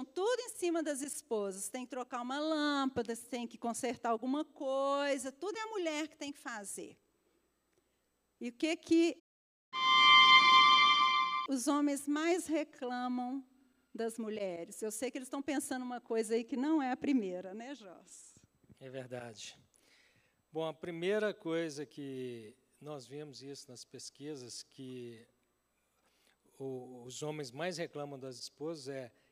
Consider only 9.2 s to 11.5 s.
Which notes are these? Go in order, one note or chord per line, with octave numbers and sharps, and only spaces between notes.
C6 D6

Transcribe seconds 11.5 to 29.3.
os homens mais reclamam das mulheres? Eu sei que eles estão pensando uma coisa aí que não é a primeira, né, Joss? É verdade. Bom, a primeira coisa que nós vimos isso nas pesquisas que o, os homens mais reclamam das esposas é